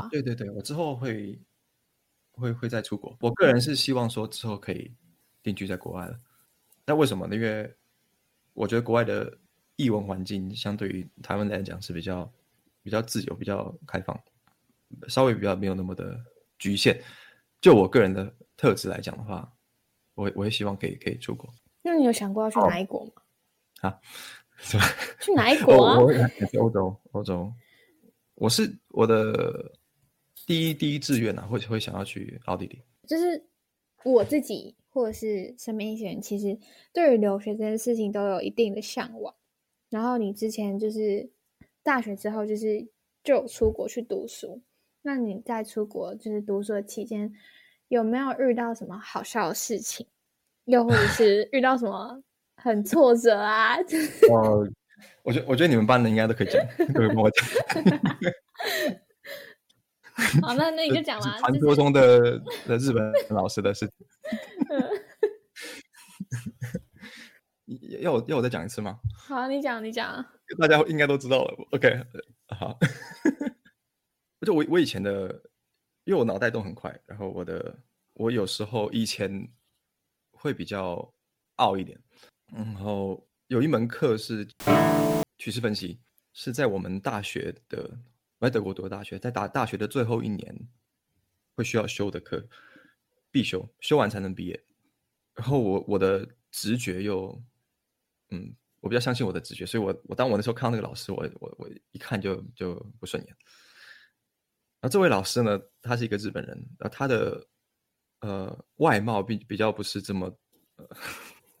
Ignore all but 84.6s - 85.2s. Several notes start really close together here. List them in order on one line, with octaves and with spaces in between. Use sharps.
D3 A3 D#4 E3